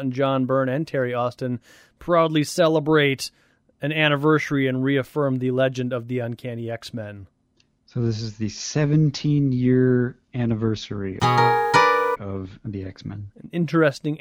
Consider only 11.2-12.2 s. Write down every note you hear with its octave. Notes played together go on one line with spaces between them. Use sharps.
B2 G#4 C#5
A#4
A#4 B4 D5